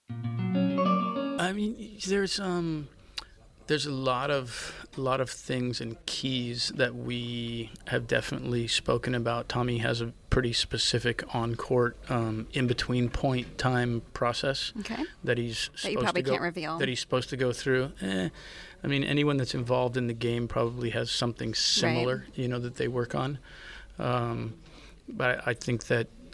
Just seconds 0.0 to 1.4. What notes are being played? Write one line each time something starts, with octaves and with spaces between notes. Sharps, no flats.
A#2
A#2
F#3
C#4
F#3
C#5
A#3 D5
A#3
C#4